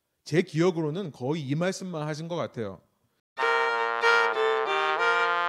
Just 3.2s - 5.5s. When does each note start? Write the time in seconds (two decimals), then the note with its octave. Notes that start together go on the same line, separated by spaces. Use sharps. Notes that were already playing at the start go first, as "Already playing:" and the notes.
3.38 C3 A#4
3.70 A#2
4.02 A2 A#4
4.35 C3 A4
4.66 D#3 G4
4.98 F3 A#4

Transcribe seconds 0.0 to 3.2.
제 기억으로는 거의 이 말씀만 하신 것 같아요.